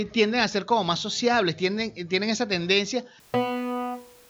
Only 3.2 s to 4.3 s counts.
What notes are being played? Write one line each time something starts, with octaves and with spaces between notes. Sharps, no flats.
B3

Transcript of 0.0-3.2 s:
Tienden a ser como más sociables, tienden, tienen esa tendencia